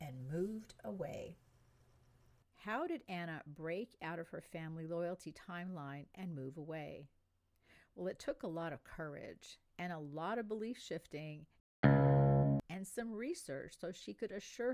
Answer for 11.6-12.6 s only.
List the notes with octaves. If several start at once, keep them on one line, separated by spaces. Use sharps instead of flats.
C#2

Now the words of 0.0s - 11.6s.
and moved away. How did Anna break out of her family loyalty timeline and move away? Well, it took a lot of courage and a lot of belief shifting